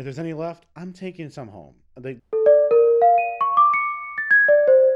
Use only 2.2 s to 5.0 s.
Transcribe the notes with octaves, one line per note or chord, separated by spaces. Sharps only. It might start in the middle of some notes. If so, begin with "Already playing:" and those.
A4
D5
A#4
F5
D#7
C#6
D6
C#7
A6
G#6
D5
C5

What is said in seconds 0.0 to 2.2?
there's any left, I'm taking some home. Like